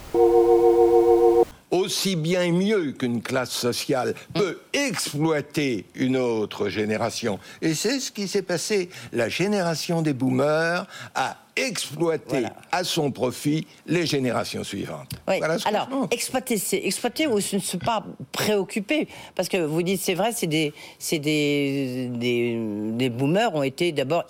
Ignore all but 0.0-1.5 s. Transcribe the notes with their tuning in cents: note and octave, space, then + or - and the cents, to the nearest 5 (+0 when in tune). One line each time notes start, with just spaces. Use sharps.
F4 +0 A#4 +0 F#5 +0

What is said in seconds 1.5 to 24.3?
aussi bien et mieux qu'une classe sociale peut exploiter une autre génération. Et c'est ce qui s'est passé. La génération des boomers a exploiter à son profit les générations suivantes. Alors, exploiter, c'est exploiter ou ne se pas préoccuper? Parce que vous dites, c'est vrai, c'est des, c'est des, des, boomers ont été d'abord